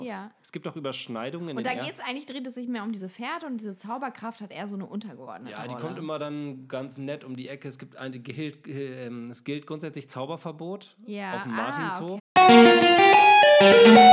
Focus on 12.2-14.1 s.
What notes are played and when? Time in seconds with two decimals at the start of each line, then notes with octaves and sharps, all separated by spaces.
12.37 F#4
12.49 A#3
12.65 F4
12.82 F4
12.98 G4
13.14 G#5
13.43 D5
13.61 G3
13.73 A#4
13.85 A3
13.96 F#5